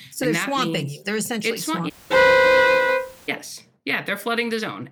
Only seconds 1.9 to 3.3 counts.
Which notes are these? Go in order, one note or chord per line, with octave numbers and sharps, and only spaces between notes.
B4 C5